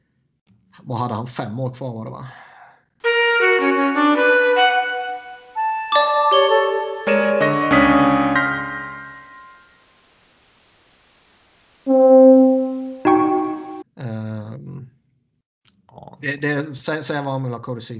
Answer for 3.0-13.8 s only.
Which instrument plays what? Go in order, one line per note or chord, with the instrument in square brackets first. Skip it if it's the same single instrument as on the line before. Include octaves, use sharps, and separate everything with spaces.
[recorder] A#4
F#4
C#4
C#4
D4
B4
F#5
[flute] A5
[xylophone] D5 D6
[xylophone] G4 G7 [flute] C#5
[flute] A4
[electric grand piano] G#3 A#4 C#5 D5 D#7 E7
D3 D#5 C#6 A#6
C#2 C#4 D4 C#5 D#6 B6
C6 F6 G6 A#6 B6
[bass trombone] C4
[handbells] D#4 F#4 G5 C#6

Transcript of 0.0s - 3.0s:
Vad hade han? Fem år kvar var det va?